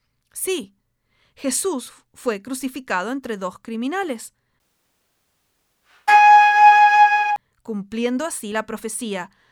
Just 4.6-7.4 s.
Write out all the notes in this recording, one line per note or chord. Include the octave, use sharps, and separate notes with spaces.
G#5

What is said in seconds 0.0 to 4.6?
Sí, Jesús fue crucificado entre dos criminales,